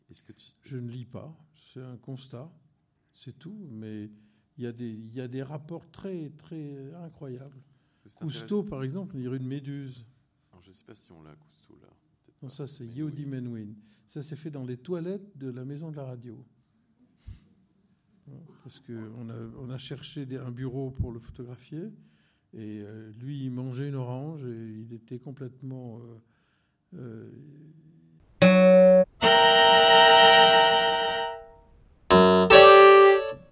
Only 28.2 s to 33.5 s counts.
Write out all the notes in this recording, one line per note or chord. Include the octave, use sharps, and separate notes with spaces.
F#3
A#4 E5 G5 A#5 F#6 G6
F#2
G4 A4 C#5 D5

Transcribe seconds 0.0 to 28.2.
Est-ce que tu... Je ne lis pas, c'est un constat c'est tout. Mais il y, a des, il y a des rapports très, très incroyables. Cousteau, par exemple, lire une méduse. je ne sais pas si on l'a, Cousteau, là. Non, ça, c'est Yodi Menwin. Ça, s'est fait dans les toilettes de la maison de la radio. Parce qu'on a, on a cherché un bureau pour le photographier. Et euh, lui, il mangeait une orange et il était complètement euh, euh,